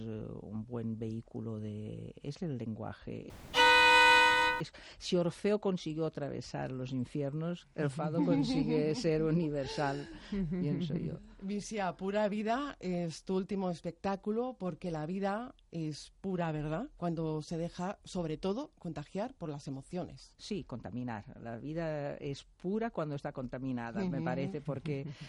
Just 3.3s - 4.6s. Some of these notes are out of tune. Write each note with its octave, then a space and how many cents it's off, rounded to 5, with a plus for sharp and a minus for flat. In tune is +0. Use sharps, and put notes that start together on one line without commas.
D#4 +0 B4 +10